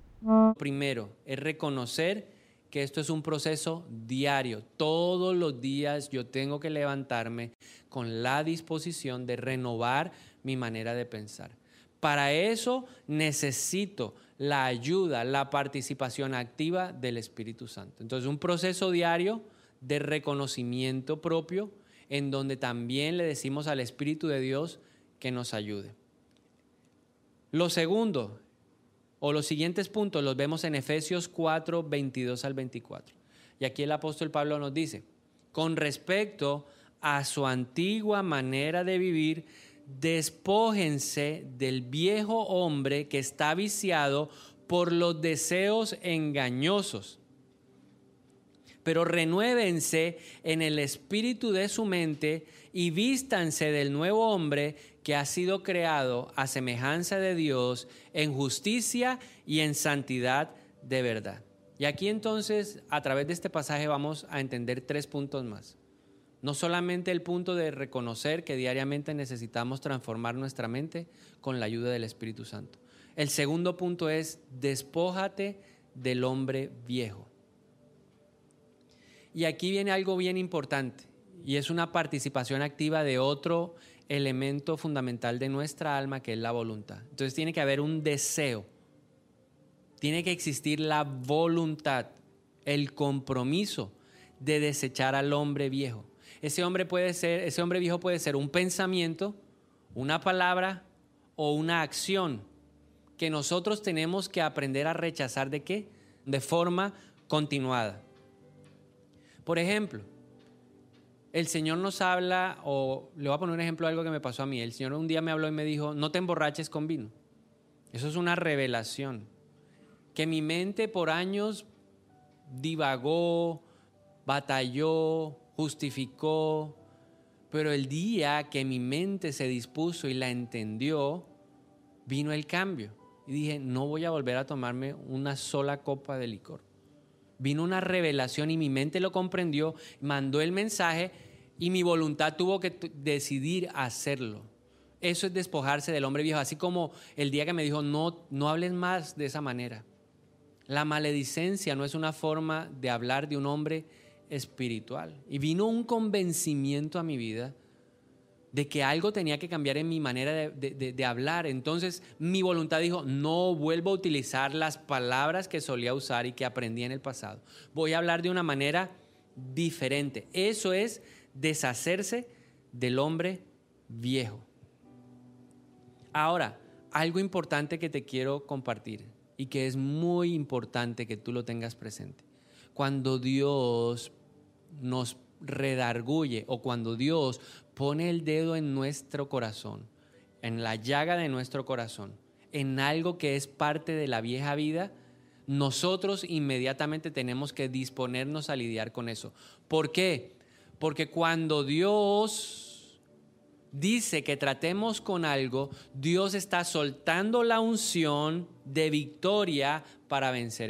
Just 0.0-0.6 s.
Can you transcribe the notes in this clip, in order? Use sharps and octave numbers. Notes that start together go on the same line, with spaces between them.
A3